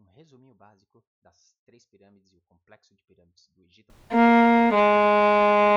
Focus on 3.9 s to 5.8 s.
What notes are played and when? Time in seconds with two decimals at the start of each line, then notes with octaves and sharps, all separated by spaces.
4.13 A#3
4.74 G#3